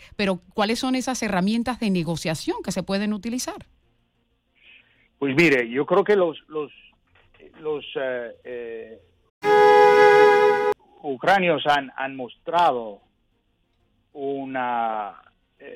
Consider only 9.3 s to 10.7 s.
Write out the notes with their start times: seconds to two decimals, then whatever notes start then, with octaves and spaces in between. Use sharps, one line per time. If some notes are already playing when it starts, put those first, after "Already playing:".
9.44 G#4 B4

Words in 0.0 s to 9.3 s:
Pero ¿cuáles son esas herramientas de negociación que se pueden utilizar? Pues mire, yo creo que los los, los eh, eh,